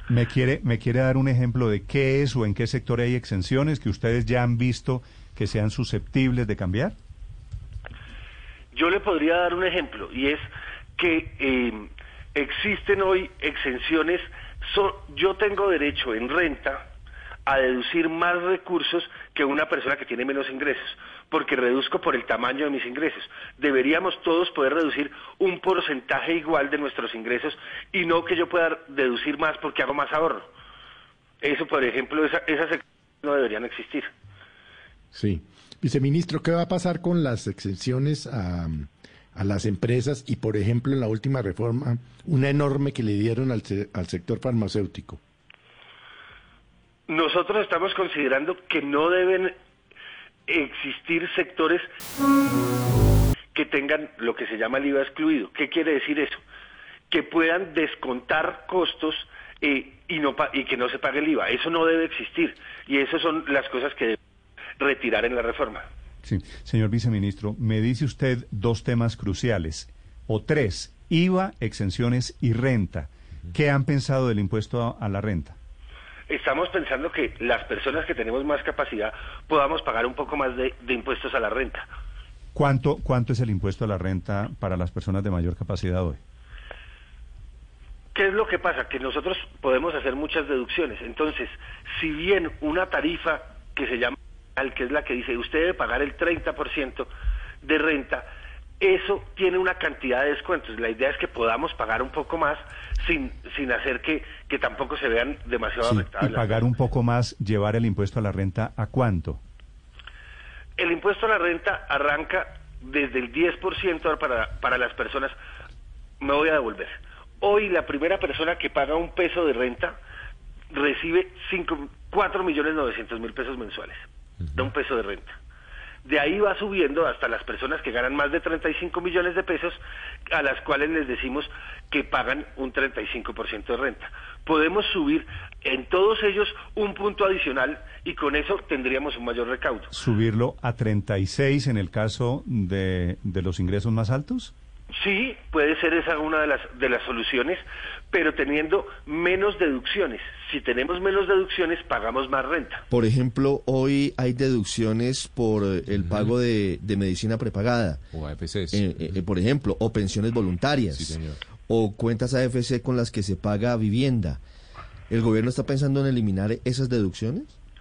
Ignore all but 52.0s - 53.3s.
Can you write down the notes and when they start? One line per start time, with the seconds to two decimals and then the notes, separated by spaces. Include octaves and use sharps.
52.18 C#4
52.49 B2
52.89 G#1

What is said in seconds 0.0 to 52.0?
¿Me quiere, ¿Me quiere dar un ejemplo de qué es o en qué sector hay exenciones que ustedes ya han visto que sean susceptibles de cambiar? Yo le podría dar un ejemplo y es que eh, existen hoy exenciones. yo tengo derecho en renta a deducir más recursos que una persona que tiene menos ingresos, porque reduzco por el tamaño de mis ingresos. Deberíamos todos poder reducir un porcentaje igual de nuestros ingresos y no que yo pueda deducir más porque hago más ahorro. Eso, por ejemplo, esa, esas no deberían existir. Sí. Viceministro, ¿qué va a pasar con las exenciones a, a las empresas y, por ejemplo, en la última reforma, una enorme que le dieron al, se- al sector farmacéutico? Nosotros estamos considerando que no deben existir sectores